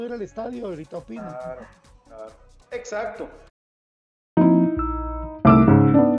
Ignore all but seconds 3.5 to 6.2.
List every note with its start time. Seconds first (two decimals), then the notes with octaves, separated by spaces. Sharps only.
4.37 F3 A#3 C4 D#4 E4
4.77 A#1 E6
5.45 C2 A3 D#4 E5 D6 E6
5.68 G#2 C#3 D#4
5.94 B3 D4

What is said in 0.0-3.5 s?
ir al estadio, ahorita opina. claro, claro. Exacto.